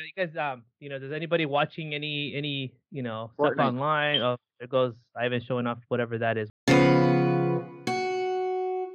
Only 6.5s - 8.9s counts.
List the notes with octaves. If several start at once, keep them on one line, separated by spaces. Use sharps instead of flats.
C#3 F3 B3 B4
F#4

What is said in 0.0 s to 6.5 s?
Are you guys, um, you know, does anybody watching any, any, you know, stuff online? Oh, there goes Ivan showing off whatever that is.